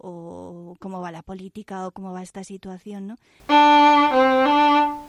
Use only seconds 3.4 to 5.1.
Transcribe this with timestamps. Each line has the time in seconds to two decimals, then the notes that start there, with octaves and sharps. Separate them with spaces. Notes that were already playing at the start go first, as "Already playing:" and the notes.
3.50 D4
4.14 C4
4.46 D4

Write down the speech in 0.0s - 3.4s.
o cómo va la política, o cómo va esta situación, ¿no?